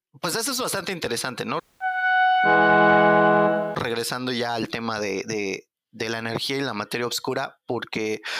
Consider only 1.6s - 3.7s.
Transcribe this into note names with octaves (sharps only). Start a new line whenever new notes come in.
F#5
E3 G#3